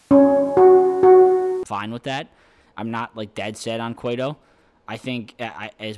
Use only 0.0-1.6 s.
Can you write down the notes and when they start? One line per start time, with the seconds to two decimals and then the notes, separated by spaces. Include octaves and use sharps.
0.11 C#4
0.57 F#4
1.03 F#4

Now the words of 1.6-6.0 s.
fine with that. I'm not like dead set on Cueto. I think, I, as